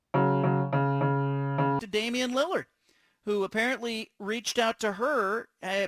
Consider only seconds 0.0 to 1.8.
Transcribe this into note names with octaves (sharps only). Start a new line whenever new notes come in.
C#3 F#3
C#3 F#3
C#3
C#3
C#3